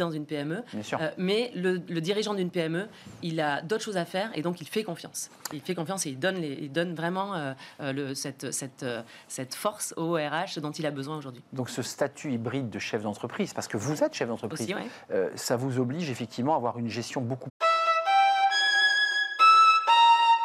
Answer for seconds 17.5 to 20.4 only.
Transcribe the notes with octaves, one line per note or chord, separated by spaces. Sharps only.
E5
G5
G#6
E6
A#5